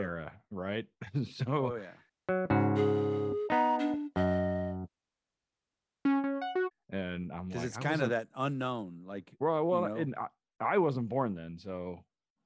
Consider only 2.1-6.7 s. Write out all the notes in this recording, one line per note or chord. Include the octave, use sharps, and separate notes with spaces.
F#3
G#2 C#3 F#4
G#4
B3 D#4 A#5
D4
F#2 D#5
C#4
C#4
F#5
F#4